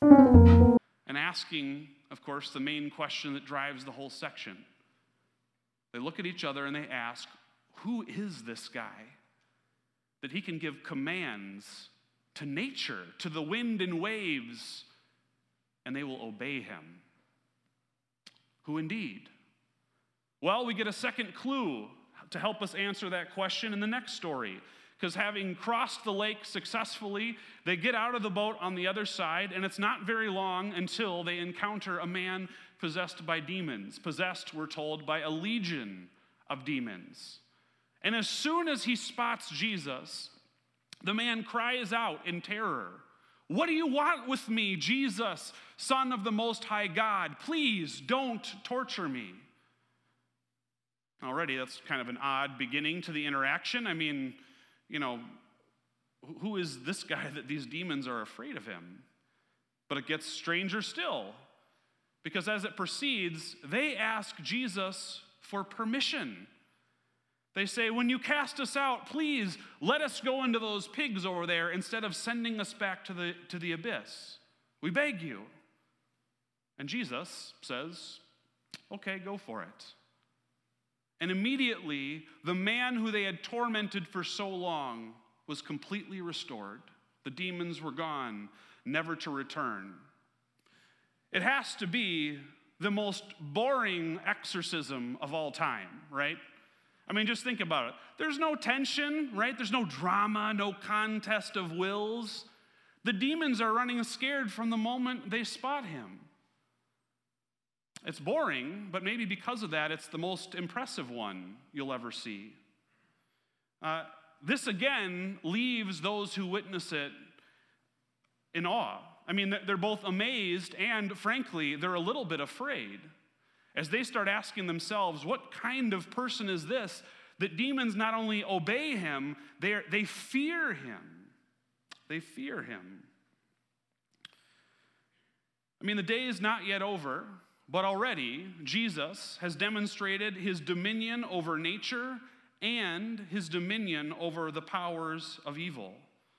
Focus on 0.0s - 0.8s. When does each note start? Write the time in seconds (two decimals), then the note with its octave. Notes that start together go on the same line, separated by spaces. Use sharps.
0.02 D4
0.10 C#4
0.18 C4
0.26 B3
0.34 F2 A#3
0.60 B3